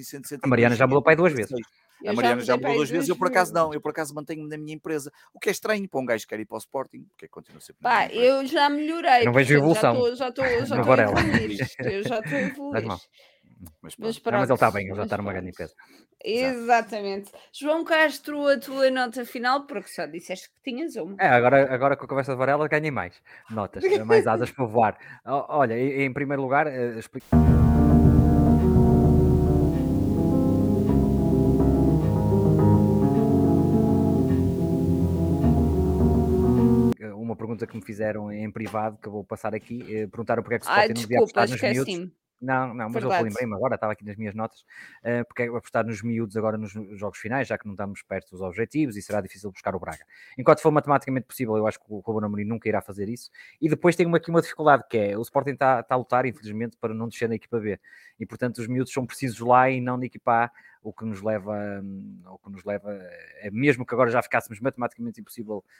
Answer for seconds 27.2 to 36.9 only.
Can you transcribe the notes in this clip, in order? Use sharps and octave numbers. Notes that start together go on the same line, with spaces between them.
D#2
F1
F1
D3
D#2
F1
F1
D3
D#2
F#3
F1
D3
D#2
F#3
F1
D3
E3
C4
G2
G#3
E3
C4
G2
G#3
C3
C#2
C#2
E3
C3
C#2
C#2
E3
D#3
G#2
G#2
G3
D#3
G#2
G#2
G3
C#3
A3
F#2
E3
C#3
A3
F#2
E3
C3
F2
F2
E3
C3
F2
F2
E3
C#3
D#2
D#2
F#3
C#3
D#2
D#2
F#3
B2
A#3